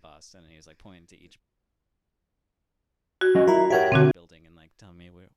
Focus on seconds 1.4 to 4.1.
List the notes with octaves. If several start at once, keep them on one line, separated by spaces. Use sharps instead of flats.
F#4 G#6
F#3 C#4 D#5
E4 F4 A#4 A#5
G4 A#4 C#5 E5 F#5 G5
B2 D3 C4 D4 F#4